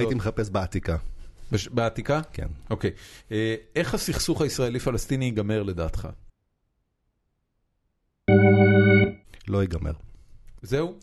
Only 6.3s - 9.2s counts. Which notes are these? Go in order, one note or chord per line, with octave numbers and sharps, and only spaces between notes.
G#2 G3 F#5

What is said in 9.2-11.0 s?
לא ייגמר. זהו?